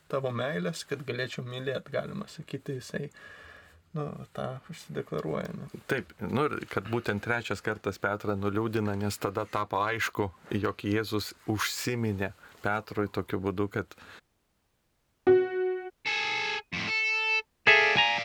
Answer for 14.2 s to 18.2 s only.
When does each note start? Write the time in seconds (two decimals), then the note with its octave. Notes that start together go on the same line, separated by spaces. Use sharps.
15.27 F#4
16.07 G#4 A4
16.73 F2 A2
16.88 A4
17.67 G#4 A4 D5 E5 F5
17.97 G#5 A#5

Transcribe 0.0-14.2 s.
tavo meilės, kad galėčiau mylėti, galima sakyti, jisai nu, tą užsideklaruojame. Taip, nu kad būtent trečias kartas Petrą nuliūdina, nes tada tapo aišku, jog Jėzus užsiminė Petrui tokiu būdu, kad